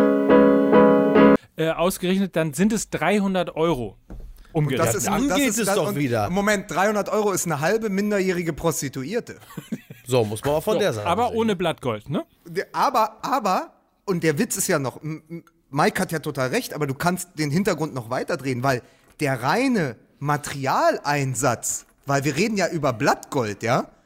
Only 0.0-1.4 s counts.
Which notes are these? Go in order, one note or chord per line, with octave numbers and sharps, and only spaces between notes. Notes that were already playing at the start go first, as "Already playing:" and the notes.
Already playing: G#3 C#4 B4
G#3 C#4 B4
G#3 C#4 B4
G#3 C#4 B4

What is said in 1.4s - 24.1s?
äh, ausgerechnet, dann sind es 300 Euro. Umgerechnet. Das ist, dann das geht ist es das, doch wieder. Moment, 300 Euro ist eine halbe minderjährige Prostituierte. So, muss man auch von so, der Seite aber sehen. ohne Blattgold, ne? Aber, aber, und der Witz ist ja noch, Mike hat ja total recht, aber du kannst den Hintergrund noch weiterdrehen, weil der reine Materialeinsatz, weil wir reden ja über Blattgold, ja?